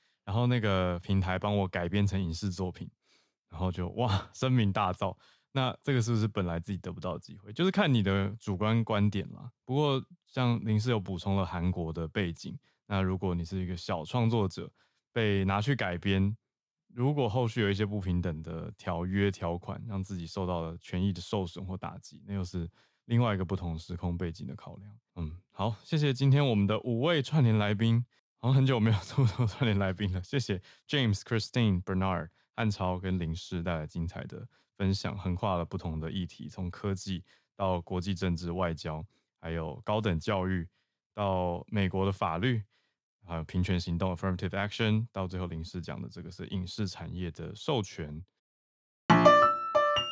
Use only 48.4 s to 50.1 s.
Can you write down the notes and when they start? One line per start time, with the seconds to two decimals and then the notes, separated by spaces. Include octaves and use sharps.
49.10 A#1
49.25 D5
49.42 E6
49.75 D5
49.96 F7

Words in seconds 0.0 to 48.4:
然后那个平台帮我改编成影视作品，然后就哇声名大噪。那这个是不是本来自己得不到的机会？就是看你的主观观点啦。不过像林氏有补充了韩国的背景，那如果你是一个小创作者被拿去改编，如果后续有一些不平等的条约条款，让自己受到了权益的受损或打击，那又是另外一个不同时空背景的考量。嗯，好，谢谢今天我们的五位串联来宾。好像很久没有这么多串联来宾了，谢谢 James、Christine、Bernard、汉超跟林氏带来精彩的分享，横跨了不同的议题，从科技 到国际政治、外交，还有高等教育，到美国的法律，还有平权行动 （Affirmative Action），到最后林氏讲的这个是影视产业的授权